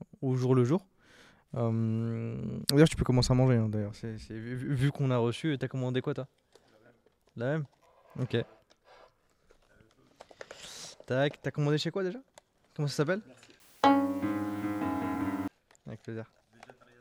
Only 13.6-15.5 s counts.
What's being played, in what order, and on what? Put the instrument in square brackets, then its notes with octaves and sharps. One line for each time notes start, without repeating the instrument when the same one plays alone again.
[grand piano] G2 [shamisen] C#4
[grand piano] G#2
G#2
F#2
F#2
F#2
G2